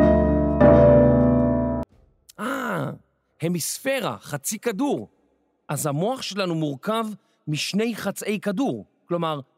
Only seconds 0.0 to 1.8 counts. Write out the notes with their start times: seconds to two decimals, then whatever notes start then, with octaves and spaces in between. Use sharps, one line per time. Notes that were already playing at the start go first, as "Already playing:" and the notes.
Already playing: D2 D3 F3 D#5
0.61 D2 C3 D#3 B3 D5